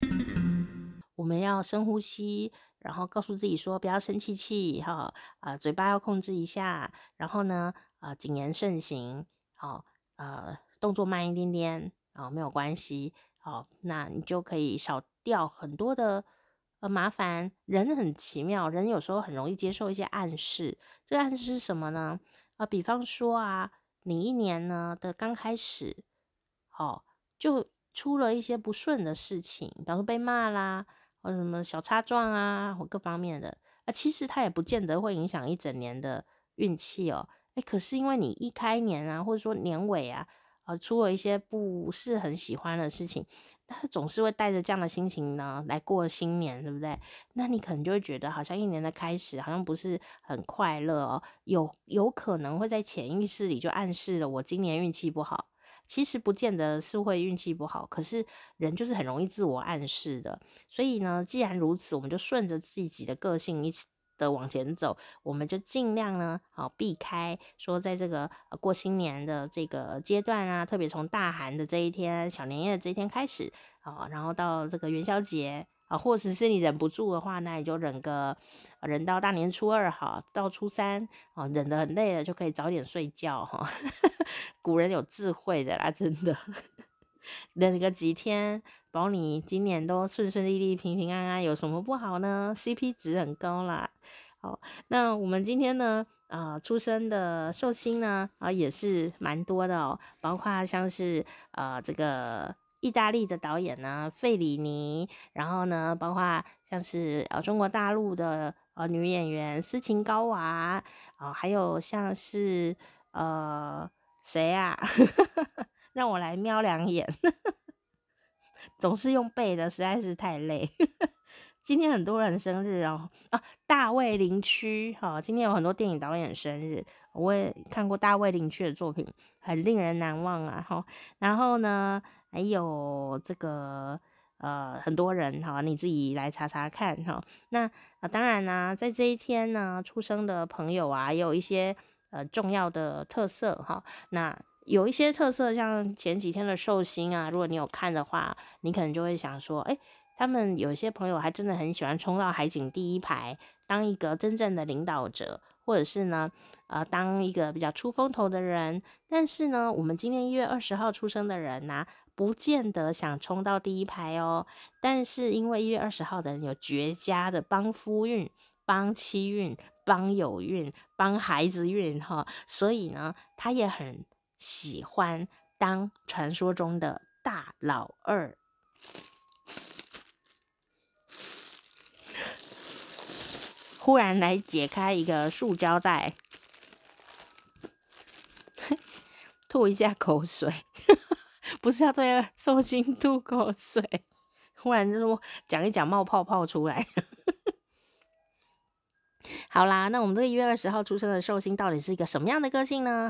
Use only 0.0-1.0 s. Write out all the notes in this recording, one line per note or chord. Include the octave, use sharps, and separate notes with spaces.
C4
F#3
B3
G2
F3